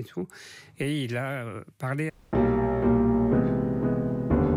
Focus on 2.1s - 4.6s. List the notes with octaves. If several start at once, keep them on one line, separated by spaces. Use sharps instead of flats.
B1 A#2 G3 A#3
B1 A#2 G3 A#3
C3 E3 G#3 B3
C3 E3 G#3 B3
F1 D#2 D3 G3 B3